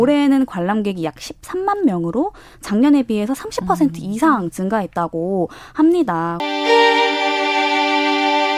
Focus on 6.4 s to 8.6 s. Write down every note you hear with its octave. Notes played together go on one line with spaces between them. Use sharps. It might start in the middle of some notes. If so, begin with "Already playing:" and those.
Already playing: D4 G4
A#4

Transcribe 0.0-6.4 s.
올해에는 관람객이 약 13만 명으로 작년에 비해서 30% 음. 이상 증가했다고 합니다.